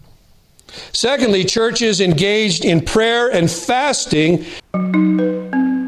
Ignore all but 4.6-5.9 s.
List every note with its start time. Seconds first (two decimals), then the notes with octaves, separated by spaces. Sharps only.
4.74 F#3
4.94 D#4
5.19 B4
5.53 C4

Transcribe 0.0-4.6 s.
Secondly, churches engaged in prayer and fasting